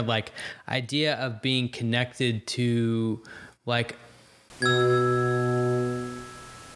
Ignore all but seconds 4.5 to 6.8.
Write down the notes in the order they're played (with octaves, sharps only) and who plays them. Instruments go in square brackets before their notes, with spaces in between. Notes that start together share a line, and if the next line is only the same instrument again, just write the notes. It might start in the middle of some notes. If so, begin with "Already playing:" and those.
[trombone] B2 [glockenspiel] E6 G#6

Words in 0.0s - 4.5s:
of like idea of being connected to like